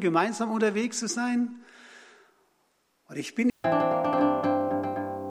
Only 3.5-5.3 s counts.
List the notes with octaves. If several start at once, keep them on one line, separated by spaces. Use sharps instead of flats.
E3 C4
D4
C4
A#3
D4
C4
G2 D4
G2 C4
G2
C4
G2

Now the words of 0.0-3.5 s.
gemeinsam unterwegs zu sein. Und ich bin